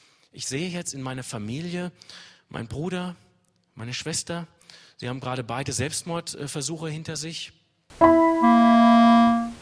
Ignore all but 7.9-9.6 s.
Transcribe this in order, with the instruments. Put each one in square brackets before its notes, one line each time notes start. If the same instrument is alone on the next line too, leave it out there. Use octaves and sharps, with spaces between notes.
[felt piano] E4 B5
[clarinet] A#3